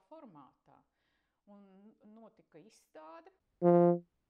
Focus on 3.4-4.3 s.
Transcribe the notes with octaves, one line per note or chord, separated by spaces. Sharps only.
F3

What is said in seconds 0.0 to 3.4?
formātā. Un notika izstāde,